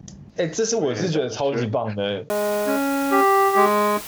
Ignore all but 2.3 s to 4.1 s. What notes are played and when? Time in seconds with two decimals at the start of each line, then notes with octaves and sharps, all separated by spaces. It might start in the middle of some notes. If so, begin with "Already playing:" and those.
Already playing: G#3
2.66 C#4
3.11 G4
3.56 G#3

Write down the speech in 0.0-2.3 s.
哎、欸，这是我是觉得超级棒的。